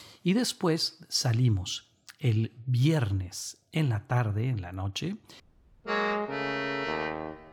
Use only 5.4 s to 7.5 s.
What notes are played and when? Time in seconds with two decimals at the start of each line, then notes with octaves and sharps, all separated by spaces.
5.87 F#3 G#3 A#3 C#5
6.28 C#3 A3 A#4
6.87 D#2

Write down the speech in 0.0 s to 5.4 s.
y después salimos. El viernes en la tarde, en la noche,